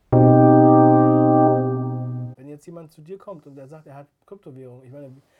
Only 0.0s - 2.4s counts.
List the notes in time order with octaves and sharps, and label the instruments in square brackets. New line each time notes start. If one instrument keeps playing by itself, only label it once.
[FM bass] B2 [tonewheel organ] C4 D#4 G4